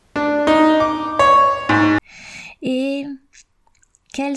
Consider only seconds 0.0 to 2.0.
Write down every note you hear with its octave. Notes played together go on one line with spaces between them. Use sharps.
D4
D#4
D6
C#5
G#2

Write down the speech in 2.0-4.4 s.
Et quelle